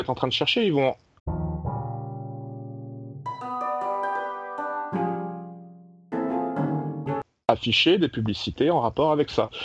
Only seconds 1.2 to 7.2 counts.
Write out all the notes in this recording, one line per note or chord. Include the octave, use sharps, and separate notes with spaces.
D#2 D#3 F3
A#2 C#3 G3
B5
B3
D5
G3
G5
B4
D4
F3 G3 C#4 F4 G#4
E3 A#3 C4 E4 G#4 A4
C4 F4 G#4 A4
D3 D#3 G3 A#3 C#4
C#3 G#4 A4 C#5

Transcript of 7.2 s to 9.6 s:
afficher des publicités en rapport avec ça.